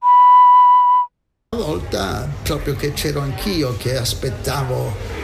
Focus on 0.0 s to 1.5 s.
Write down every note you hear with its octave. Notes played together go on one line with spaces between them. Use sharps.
B5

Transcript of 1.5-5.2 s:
volta proprio che c'ero anch'io che aspettavo